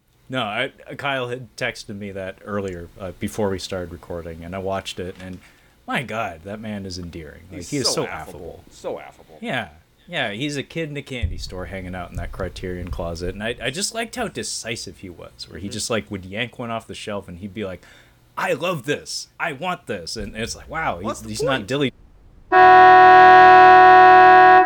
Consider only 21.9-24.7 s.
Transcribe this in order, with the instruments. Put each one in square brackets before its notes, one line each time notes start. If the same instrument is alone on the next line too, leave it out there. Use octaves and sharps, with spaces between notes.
[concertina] E4 F#4